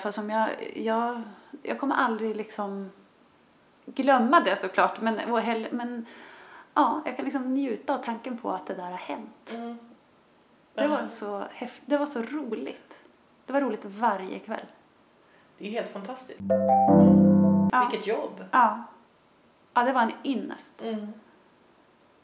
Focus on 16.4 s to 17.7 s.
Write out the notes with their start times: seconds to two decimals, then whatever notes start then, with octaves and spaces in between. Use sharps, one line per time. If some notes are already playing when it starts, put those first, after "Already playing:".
Already playing: G2
16.50 C5 E5
16.68 E5 G5
16.88 G2 E3 B3 D5 F5
17.06 C5
17.24 C5
17.43 C5 E5